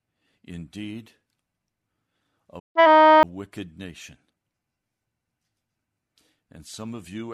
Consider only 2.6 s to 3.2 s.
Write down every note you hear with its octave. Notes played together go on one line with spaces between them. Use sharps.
E4
D#4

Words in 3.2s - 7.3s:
wicked nation. And some of you,